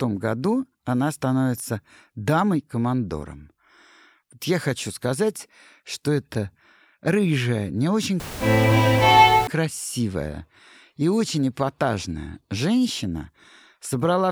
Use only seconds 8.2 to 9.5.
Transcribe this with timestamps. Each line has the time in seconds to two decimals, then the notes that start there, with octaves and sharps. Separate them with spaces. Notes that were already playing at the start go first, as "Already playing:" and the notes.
8.41 A2 C4 E4
8.71 C4 E4
9.00 F#4 A4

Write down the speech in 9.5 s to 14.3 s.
красивая и очень эпатажная женщина собрала